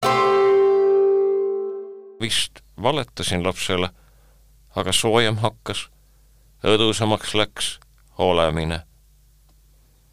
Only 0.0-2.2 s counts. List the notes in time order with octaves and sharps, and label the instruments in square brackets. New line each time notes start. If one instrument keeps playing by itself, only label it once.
[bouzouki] A3 G4 C5